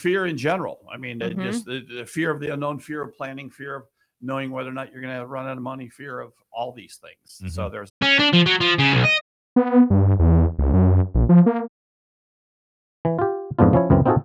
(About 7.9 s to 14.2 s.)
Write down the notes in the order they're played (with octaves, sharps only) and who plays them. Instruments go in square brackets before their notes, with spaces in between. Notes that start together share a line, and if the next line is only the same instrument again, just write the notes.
[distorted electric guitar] C#4
D4
F3
F#3
F3
C#3
B1
D#5
[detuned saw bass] B3
G2
E2
C#2
F#2
A#1
F3
A#3
[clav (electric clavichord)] E3
F4 G4
F2 G#2 B3 D4 F4
F3 C#4 E4 C#5
C#2 F#2 E3 C4
C4 D#4 F4 F#4 G#4 A4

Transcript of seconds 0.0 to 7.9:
fear in general. I mean, it Mhm. just the, the fear of the unknown, fear of planning, fear of knowing whether or not you're going to run out of money, fear of all these things. So there's